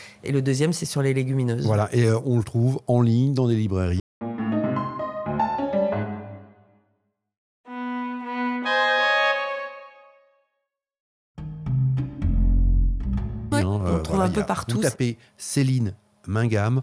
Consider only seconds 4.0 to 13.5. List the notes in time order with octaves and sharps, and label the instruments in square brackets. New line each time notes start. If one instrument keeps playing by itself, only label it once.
[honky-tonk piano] A#2
A2
D#4
C3
C6
D#5
D2
A5
C#4
G3
G#2
[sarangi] B3
B3
[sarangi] C5 [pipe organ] D#5 G#5
[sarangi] C#5
[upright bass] D#3
C3
D4 F4
F1 D#2
B1 G3
D2 A2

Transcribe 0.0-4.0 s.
et le deuxième c'est sur les légumineuses. Voilà, et euh, on le trouve en ligne dans des librairies.